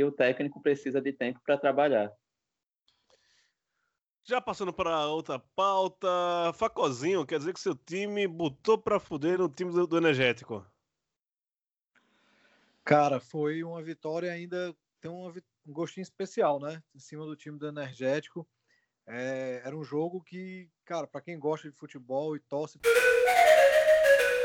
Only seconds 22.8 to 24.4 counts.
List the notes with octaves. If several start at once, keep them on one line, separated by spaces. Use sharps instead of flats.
A#4
B4
F#5
F5
D#5
C#5
D#5
D#5
C#5
B4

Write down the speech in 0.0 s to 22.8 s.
o técnico precisa de tempo para trabalhar. Já passando para outra pauta, Facozinho, quer dizer que seu time botou para fuder no time do, do, Energético? Cara, foi uma vitória ainda, tem um, um gostinho especial, né? Em cima do time do Energético. É, era um jogo que, cara, para quem gosta de futebol e torce